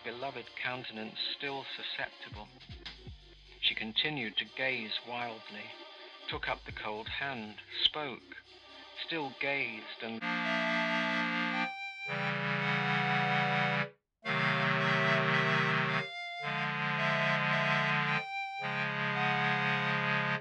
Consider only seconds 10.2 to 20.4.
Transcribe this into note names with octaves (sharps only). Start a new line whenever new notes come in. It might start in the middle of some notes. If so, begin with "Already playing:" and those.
Already playing: F3 A#3 D4
E5
G5
C#3 E3 G3
F#5
C3 D#3 F#3 A3 F5
E5
E5
F5
D3 F3 G#3
E5
E5
G5
C#3 F3 G#3
F#5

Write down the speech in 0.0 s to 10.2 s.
beloved countenance still susceptible. She continued to gaze wildly, took up the cold hand, spoke, still gazed, and